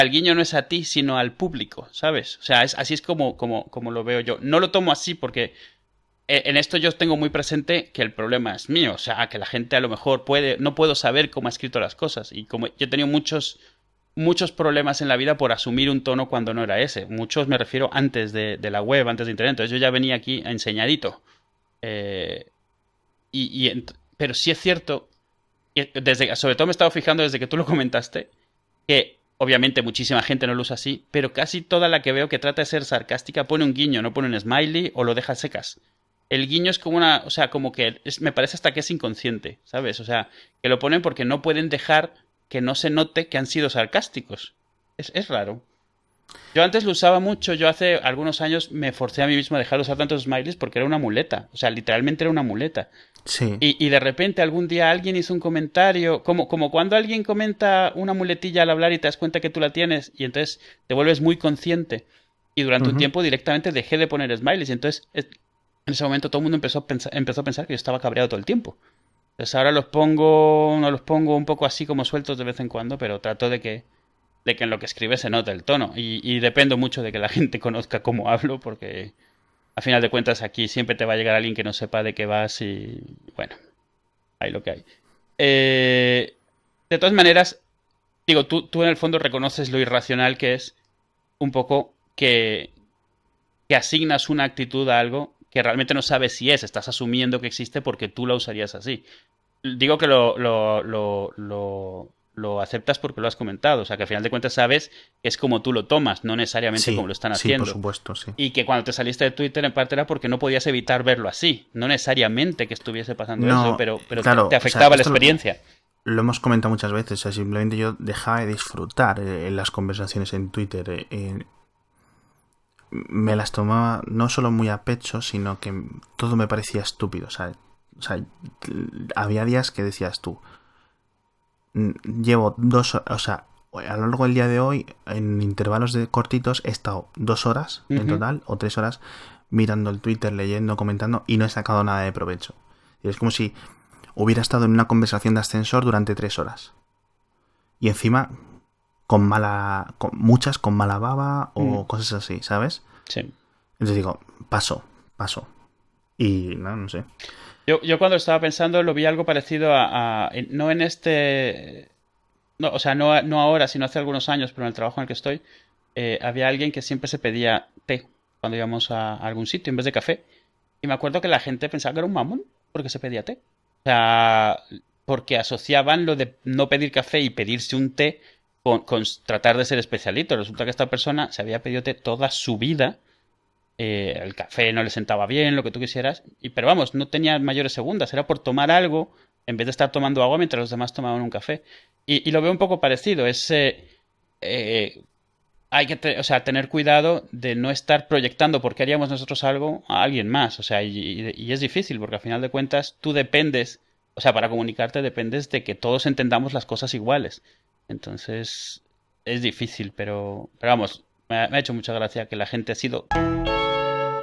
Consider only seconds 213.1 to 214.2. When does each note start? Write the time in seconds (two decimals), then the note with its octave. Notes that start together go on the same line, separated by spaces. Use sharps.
213.11 E1 E3 G#5 E6
213.47 C#3 A4 C#5